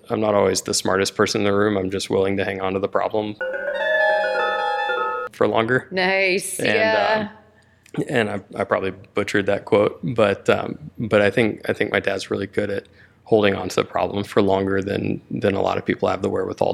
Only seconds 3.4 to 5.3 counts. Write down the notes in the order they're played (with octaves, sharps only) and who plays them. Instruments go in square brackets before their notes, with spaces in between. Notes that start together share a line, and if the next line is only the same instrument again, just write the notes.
[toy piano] C5
C#5
D5
[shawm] A#5
[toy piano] D#5 [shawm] A5
[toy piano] D#5
[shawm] G#5
[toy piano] C#5
[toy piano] C5 [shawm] G#5
[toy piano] B4
[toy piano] A#4 [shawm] A5
[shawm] G#5
A5
[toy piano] B4
A#4